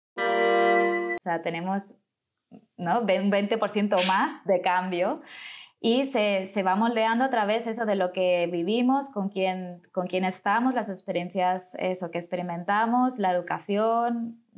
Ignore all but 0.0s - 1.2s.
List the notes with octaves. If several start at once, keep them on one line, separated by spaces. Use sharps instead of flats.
G3 A#3 F4 B6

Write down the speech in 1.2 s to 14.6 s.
sea, tenemos ¿no? un 20% más de cambio y se, se, va moldeando a través eso de lo que vivimos, con quién, con quién estamos, las experiencias eso que experimentamos, la educación,